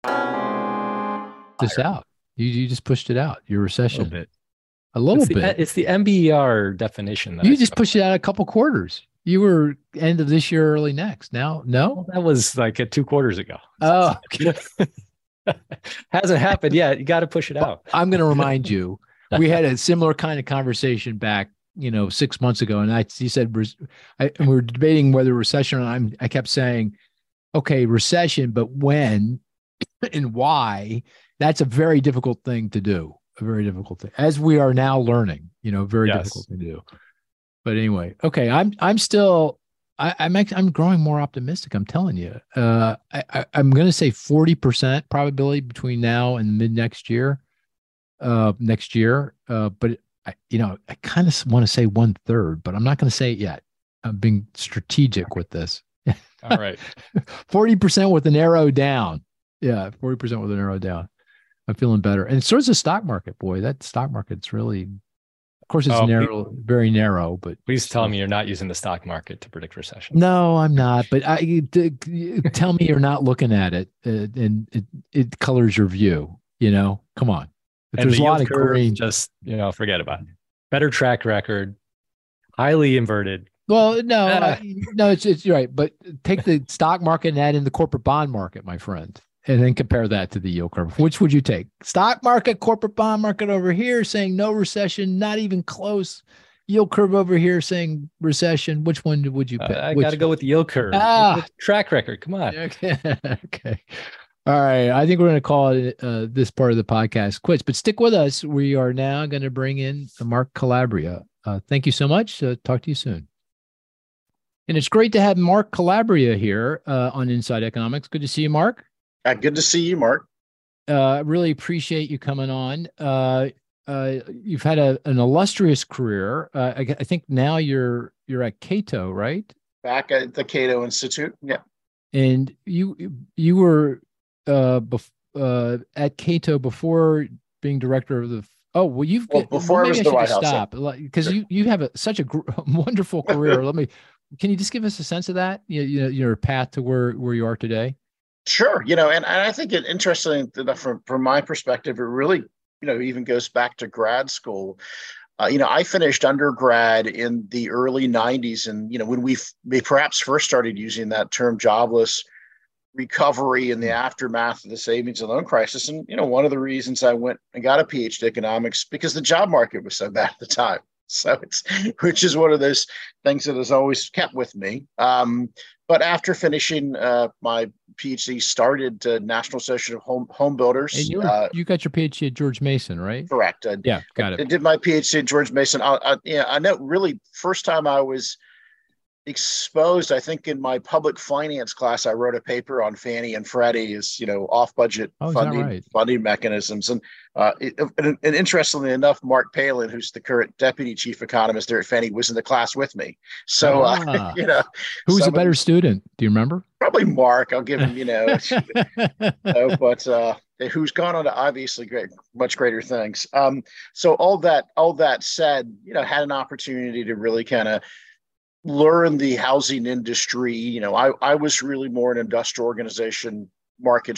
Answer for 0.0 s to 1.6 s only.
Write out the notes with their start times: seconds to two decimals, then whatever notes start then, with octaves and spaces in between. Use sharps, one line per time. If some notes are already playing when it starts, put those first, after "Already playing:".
0.04 C2 B2 A3 C#4
0.33 G#3 C4 D4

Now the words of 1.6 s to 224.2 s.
higher. this out. You you just pushed it out. Your recession. A little bit. A little it's bit. The, it's the NBER definition. you I just pushed it out a couple quarters. You were end of this year, early next. Now, no, well, that was like two quarters ago. Oh, okay. Hasn't happened yet. You got to push it out. I'm going to remind you, we had a similar kind of conversation back, you know, six months ago, and I you said I, we were debating whether recession. I'm I kept saying, okay, recession, but when and why? That's a very difficult thing to do. A very difficult thing, as we are now learning. You know, very yes. difficult to do. But anyway, okay, I'm I'm still I, am I'm, I'm growing more optimistic. I'm telling you. Uh, I, am going to say 40 percent probability between now and mid next year. Uh, next year. Uh, but I, you know, I kind of want to say one third, but I'm not going to say it yet. I'm being strategic with this. All right. 40 percent with an arrow down. Yeah, 40 percent with an arrow down. I'm feeling better. And so is the stock market. Boy, that stock market's really course, it's oh, narrow, please, very narrow. But please tell me you're not using the stock market to predict recession. No, I'm not. But I tell me you're not looking at it, uh, and it, it colors your view. You know, come on. If and there's the a lot of green, just you know, forget about it. Better track record, highly inverted. Well, no, uh, no, it's it's right. But take the stock market and add in the corporate bond market, my friend and then compare that to the yield curve. Which would you take? Stock market, corporate bond market over here saying no recession, not even close. Yield curve over here saying recession. Which one would you pick? Uh, I got to go with the yield curve. Ah, track record. Come on. Okay. okay. All right. I think we're going to call it uh, this part of the podcast quits, but stick with us. We are now going to bring in Mark Calabria. Uh, thank you so much. Uh, talk to you soon. And it's great to have Mark Calabria here uh, on Inside Economics. Good to see you, Mark. Uh, good to see you, Mark. Uh, really appreciate you coming on. Uh, uh, you've had a, an illustrious career. Uh, I, I, think now you're you're at Cato, right? Back at the Cato Institute. Yeah. And you you were uh, bef- uh, at Cato before being director of the. Oh well, you've well, before well, maybe I, was I the White stop because sure. you you have a, such a gr- wonderful career. Let me. Can you just give us a sense of that? You, you know, your path to where where you are today. Sure, you know, and, and I think it interesting enough from from my perspective, it really you know even goes back to grad school. Uh, you know, I finished undergrad in the early '90s, and you know when we, f- we perhaps first started using that term "jobless recovery in the aftermath of the savings and loan crisis. And you know, one of the reasons I went and got a PhD economics because the job market was so bad at the time. So it's which is one of those things that has always kept with me. Um, but after finishing uh, my PhD, started uh, National Association of Home Home Builders. And you, uh, you got your PhD at George Mason, right? Correct. yeah, got it. I did my PhD at George Mason. I, I, yeah, I know. Really, first time I was exposed i think in my public finance class i wrote a paper on fannie and freddie's you know off budget oh, funding right? funding mechanisms. And, uh, it, and, and interestingly enough mark Palim who's the current deputy chief economist there at fannie was in the class with me. So uh, ah. uh, you know who was a better student? Do you remember? Probably mark. I'll give him you know but uh, who's gone on to obviously great much greater things. Um, so all that all that said you know had an opportunity to really kind of learn the housing industry. You know, I, I was really more an industrial organization market